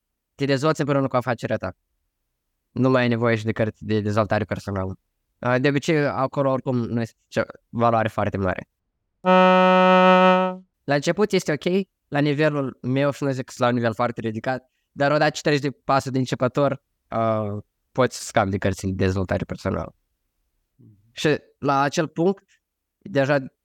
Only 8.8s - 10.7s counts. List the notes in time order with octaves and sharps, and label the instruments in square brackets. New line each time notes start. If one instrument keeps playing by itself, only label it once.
[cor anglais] F#3